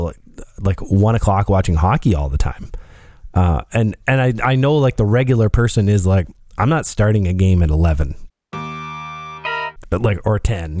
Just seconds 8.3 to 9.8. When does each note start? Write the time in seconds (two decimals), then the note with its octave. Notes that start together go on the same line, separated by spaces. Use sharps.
8.53 D#2 D6
9.45 A#4 D#5 E5 A#5 B5